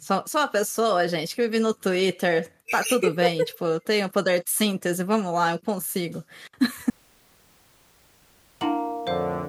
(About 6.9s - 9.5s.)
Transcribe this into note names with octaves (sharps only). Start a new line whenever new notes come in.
A#3 D4 E4 F#5 F#7
F2 A2 D3 C5 F5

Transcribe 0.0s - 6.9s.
Sou, sou uma pessoa, gente, que vive no Twitter. Tá tudo bem, tipo, eu tenho poder de síntese, vamos lá, eu consigo.